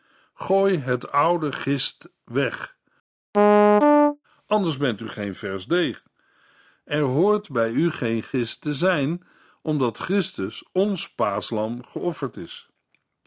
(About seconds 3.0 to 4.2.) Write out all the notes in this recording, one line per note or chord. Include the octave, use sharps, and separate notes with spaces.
G#3
D4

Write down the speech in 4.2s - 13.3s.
anders bent u geen vers deeg. Er hoort bij u geen gist te zijn, omdat Christus ons paaslam geofferd is.